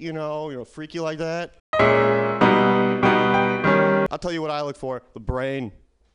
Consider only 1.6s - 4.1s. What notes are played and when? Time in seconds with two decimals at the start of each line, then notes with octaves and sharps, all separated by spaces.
1.73 D#5
1.79 A#2 G#3 C#4 E5
2.41 B2 G3 B3 D#4
3.03 B2 G3 B3 D#4 G5
3.34 G5
3.64 D#3 G3 C#4